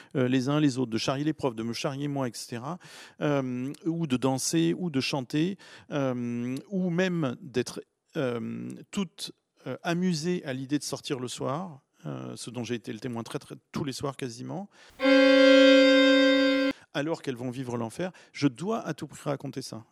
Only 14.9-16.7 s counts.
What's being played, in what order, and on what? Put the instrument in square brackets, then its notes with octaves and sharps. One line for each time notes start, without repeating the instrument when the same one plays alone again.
[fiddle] C#4 C5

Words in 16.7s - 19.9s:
alors qu'elles vont vivre l'enfer, je dois à tout prix raconter ça.